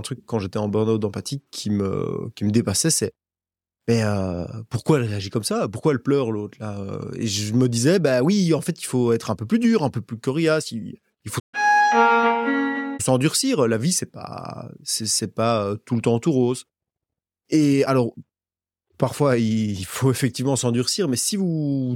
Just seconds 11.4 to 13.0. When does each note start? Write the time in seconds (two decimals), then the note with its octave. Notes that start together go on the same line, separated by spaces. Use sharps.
11.55 G#5
11.94 A#3
12.44 C#4